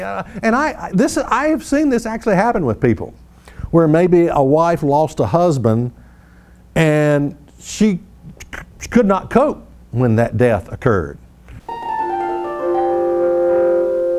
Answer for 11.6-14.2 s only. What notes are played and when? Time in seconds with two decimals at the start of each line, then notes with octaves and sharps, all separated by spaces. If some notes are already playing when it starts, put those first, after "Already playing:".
11.68 A#3 A#5
11.82 A#5
11.89 A5
11.99 D4 F4 A5
12.09 G5
12.20 F5
12.28 A#3 E5
12.44 D5
12.59 D4 F4 C5
12.74 G5
12.89 G3
13.19 C4 F4
13.49 G3
13.79 C4 F4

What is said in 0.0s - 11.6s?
Uh, and I, this, I have seen this actually happen with people, where maybe a wife lost a husband, and she could not cope when that death occurred.